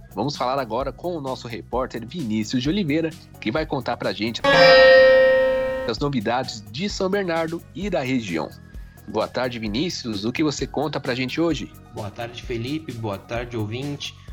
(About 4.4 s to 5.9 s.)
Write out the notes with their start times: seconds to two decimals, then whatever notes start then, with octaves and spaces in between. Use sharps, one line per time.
4.44 C#4
4.53 A#3 C4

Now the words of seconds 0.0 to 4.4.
vamos falar agora com o nosso repórter Vinícius de Oliveira, que vai contar pra gente